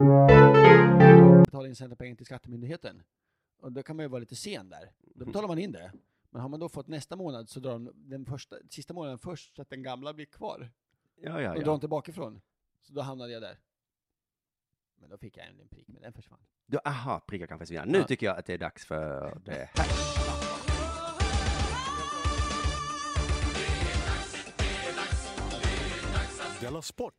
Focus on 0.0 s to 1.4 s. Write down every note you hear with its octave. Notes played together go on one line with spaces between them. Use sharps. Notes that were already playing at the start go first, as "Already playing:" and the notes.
Already playing: C#3
C#2 A4 B4
A4
F3 G#4 A#4
C#3 G4 A4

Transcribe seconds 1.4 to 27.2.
betalar in Centerpengar till Skattemyndigheten. Och då kan man ju vara lite sen där. Då betalar man in det. Men har man då fått nästa månad så drar de den första, sista månaden först så att den gamla blir kvar. Ja, ja, Och drar ja. de tillbaka ifrån. Så då hamnade jag där. Men då fick jag en prick, men den försvann. Du, aha, prickar kan försvinna. Nu Ja. tycker jag att det är dags för det här. Della Sport!